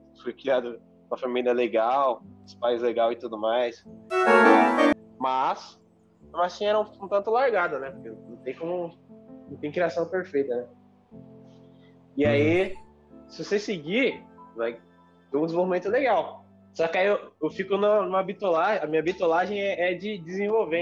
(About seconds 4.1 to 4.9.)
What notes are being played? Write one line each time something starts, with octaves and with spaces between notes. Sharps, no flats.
F#4 E5 E6
A3 A#3 A#4 C#5 G#5
A#3 B3 C#4 E4 G5 A5
E4
A#3 D4 C#5 D#5 D6 G6